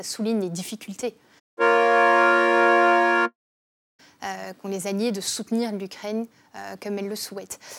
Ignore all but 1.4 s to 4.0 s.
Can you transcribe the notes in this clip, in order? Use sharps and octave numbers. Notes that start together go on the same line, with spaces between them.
A#3 F4 A#4 C#5